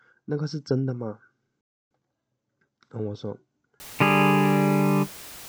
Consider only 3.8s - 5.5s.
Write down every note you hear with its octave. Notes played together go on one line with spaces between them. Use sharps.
D3 G3 G#4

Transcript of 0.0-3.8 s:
那个是真的吗？然后我说，